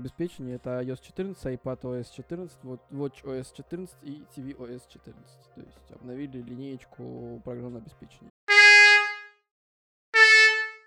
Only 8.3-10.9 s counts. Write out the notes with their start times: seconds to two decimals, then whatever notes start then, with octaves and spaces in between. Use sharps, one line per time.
8.49 G#4
10.14 A4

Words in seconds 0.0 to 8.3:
обеспечение это iOS 14, iPad OS 14, вот Watch OS 14 и TV OS 14. То есть обновили линеечку программного обеспечения